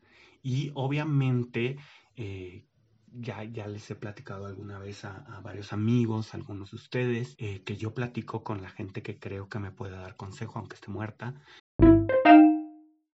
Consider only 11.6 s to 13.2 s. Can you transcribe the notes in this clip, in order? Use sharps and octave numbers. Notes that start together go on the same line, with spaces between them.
G#1 E4
C5
D#4 F5 G5 E7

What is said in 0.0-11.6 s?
y obviamente eh, ya, ya les he platicado alguna vez a, varios amigos, algunos de ustedes, eh, que yo platico con la gente que creo que me puede dar consejo, aunque esté muerta.